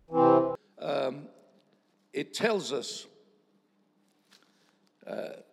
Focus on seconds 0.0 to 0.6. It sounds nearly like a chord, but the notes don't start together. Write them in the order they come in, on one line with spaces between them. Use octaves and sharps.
E3 C4 C3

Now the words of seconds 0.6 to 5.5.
um, it tells us, uh,